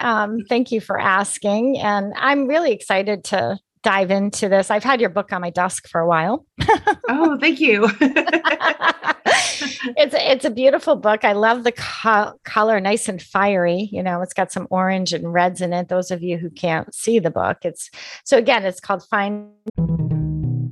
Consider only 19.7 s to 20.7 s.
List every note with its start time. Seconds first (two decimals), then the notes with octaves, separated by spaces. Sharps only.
19.78 C#2 E3
19.89 E3
19.99 B2 D#3
20.11 D#3
20.21 C#2
20.43 B2